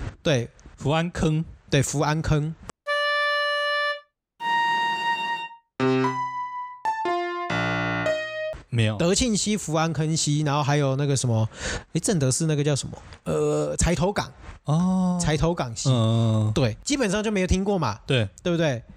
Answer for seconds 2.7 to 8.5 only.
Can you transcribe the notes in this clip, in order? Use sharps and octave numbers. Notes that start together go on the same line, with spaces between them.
D5
A#5
C3
B5
A5
F4
A#1
D#5